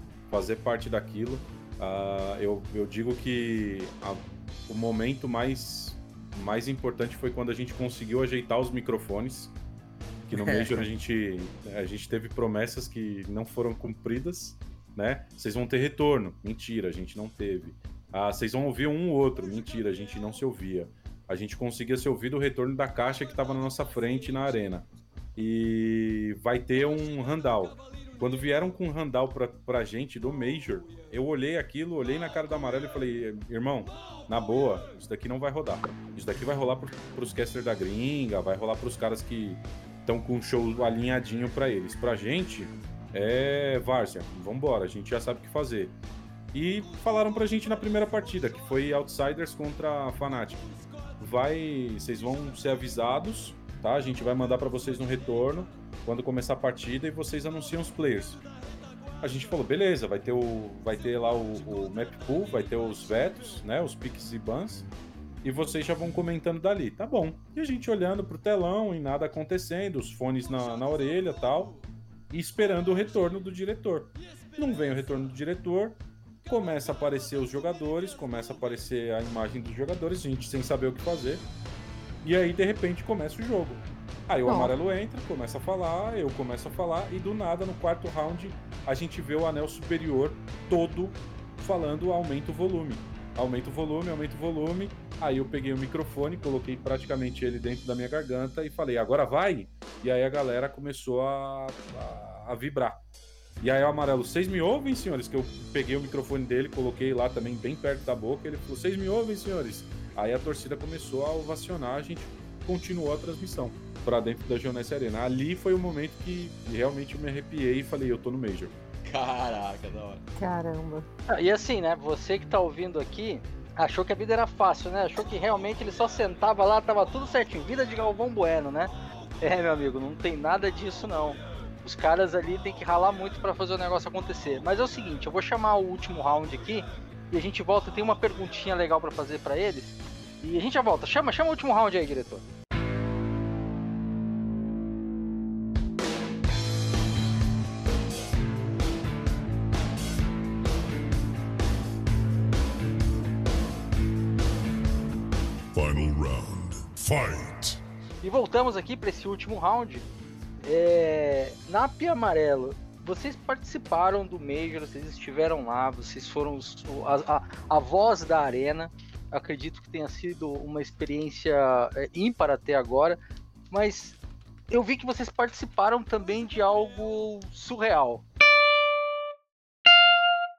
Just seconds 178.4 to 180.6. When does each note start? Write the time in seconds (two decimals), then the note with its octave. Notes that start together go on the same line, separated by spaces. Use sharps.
178.41 D5
179.86 F5